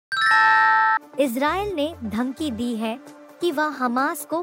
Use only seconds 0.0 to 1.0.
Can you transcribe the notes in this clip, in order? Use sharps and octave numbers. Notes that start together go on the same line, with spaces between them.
A5 E6 G6 A6 A#6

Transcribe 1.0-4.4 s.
इसराइल ने धमकी दी है कि वह हमास को